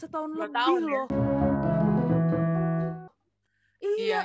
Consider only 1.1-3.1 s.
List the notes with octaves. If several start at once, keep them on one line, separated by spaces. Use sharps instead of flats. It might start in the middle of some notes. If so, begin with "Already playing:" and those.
Already playing: C#2 C#4
C#3
C#2
E3 E4
G#3
F#4
B3
E3
E3
F#4
F#4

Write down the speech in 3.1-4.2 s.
iya, Iya,